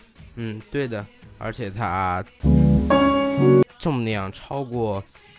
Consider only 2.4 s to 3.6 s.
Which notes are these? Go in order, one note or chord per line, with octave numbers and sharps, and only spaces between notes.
D2 D3 F3 G#3 B3
C#4 C#5
C#3 F#3 A#3 D4 F#4